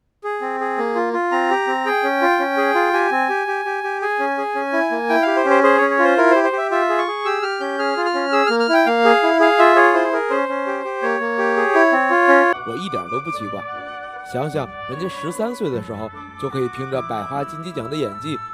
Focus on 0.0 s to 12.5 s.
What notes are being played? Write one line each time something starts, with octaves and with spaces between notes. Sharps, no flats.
G#4
C4
G#4
A#3
F4
F4
C4 A#5
G4
C4
G#4 G5
C#4
F4
C#4
G#4
F4
G4 G#5
C4
G4
G4
G4
G4
G#4 G#5
C#4
G#4
C#4
E4
A#3
E4 G5
F5
G4
C5
C#4
C5
G#4 C5
C#4 C#5
C#5
F4
C5
E4 A#4
C5
G4
C5
G4 E5
F4 E5
G#4
C#6
G#4
G4 E6
G4 F6
C#4 G6
G#4 F6
F4
F6
C#4
G#4 E6
A#3 F6
F6
E4 G5
A#3 F5
G#4
E4
G#4 F5
F4 E5
G#4 C#5
E4 C5
G#4 A#4
C#4 C5
C#4
G4
G4
A#3 C#5
A#3
G4
G#4
E4
C4
F4
C#4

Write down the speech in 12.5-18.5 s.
我一点都不奇怪。想想人家十三岁的时候就可以凭着百花金鸡奖的演技